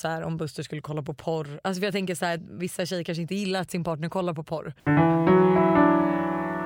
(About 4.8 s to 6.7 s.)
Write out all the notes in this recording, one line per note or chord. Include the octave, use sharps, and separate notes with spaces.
D3
E3
F#3
E4
D4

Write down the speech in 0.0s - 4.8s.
så här, om Buster skulle kolla på porr. Alltså, för jag tänker så här, vissa tjejer kanske inte gillar att sin partner kollar på porr.